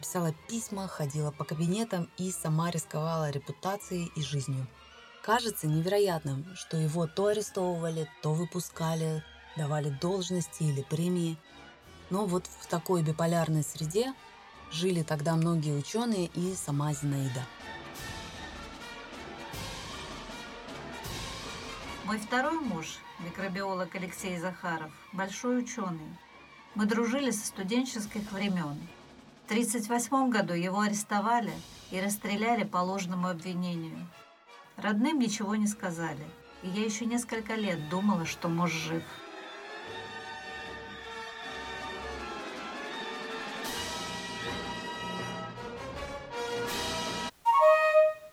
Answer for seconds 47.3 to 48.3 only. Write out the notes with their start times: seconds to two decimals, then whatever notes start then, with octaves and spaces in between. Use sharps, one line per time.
47.46 A#5
47.53 C#6
47.61 D#5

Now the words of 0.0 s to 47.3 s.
писала письма, ходила по кабинетам и сама рисковала репутацией и жизнью. Кажется невероятным, что его то арестовывали, то выпускали, давали должности или премии. Но вот в такой биполярной среде жили тогда многие ученые и сама Зинаида. Мой второй муж, микробиолог Алексей Захаров, большой ученый. Мы дружили со студенческих времен. В 1938 году его арестовали и расстреляли по ложному обвинению. Родным ничего не сказали, и я еще несколько лет думала, что муж жив.